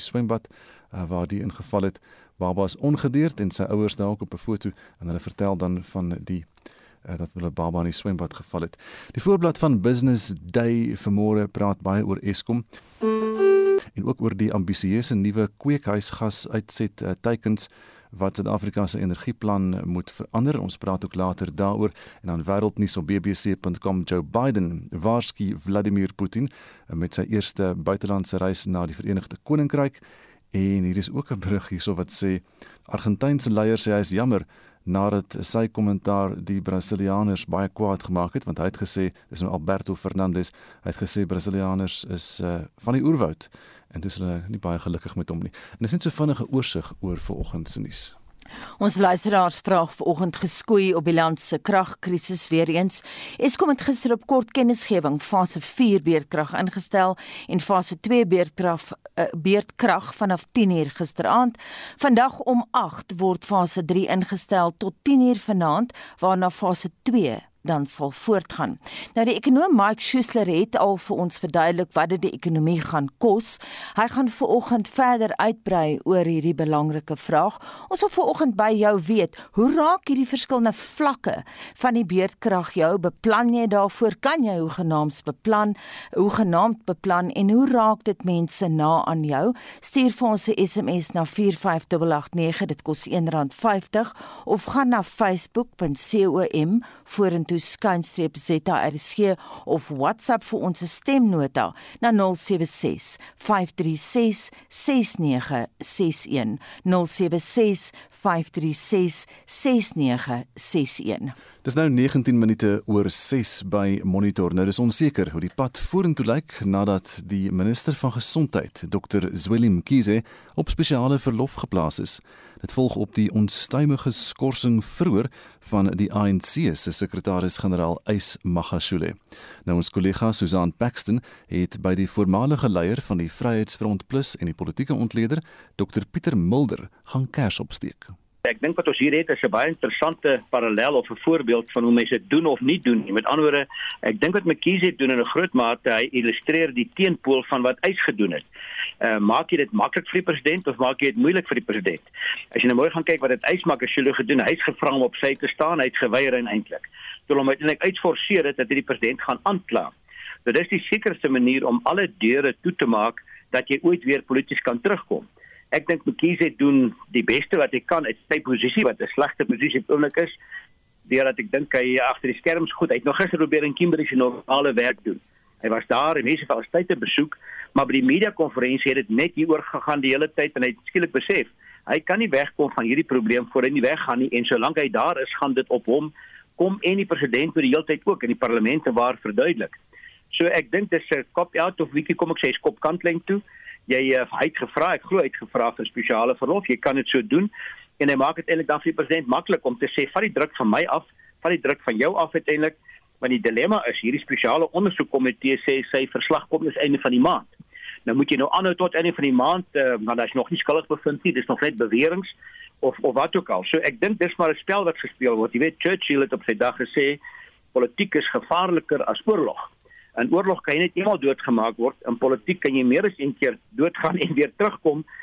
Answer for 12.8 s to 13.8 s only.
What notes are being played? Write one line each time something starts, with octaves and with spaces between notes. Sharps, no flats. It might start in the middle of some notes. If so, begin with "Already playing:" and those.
A3
G4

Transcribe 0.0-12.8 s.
swembad uh, waar die ingeval het baba is ongedeerd en sy ouers daar ook op 'n foto en hulle vertel dan van die uh, dat hulle baba in die swembad geval het. Die voorblad van Business Day vanmôre praat baie oor Eskom